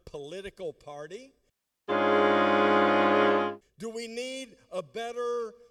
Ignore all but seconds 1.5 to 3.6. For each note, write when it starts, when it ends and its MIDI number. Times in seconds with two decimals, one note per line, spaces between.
1.89 3.50 44
1.89 3.50 56
1.89 3.50 61
1.89 3.50 62
1.89 3.50 65
1.89 3.50 68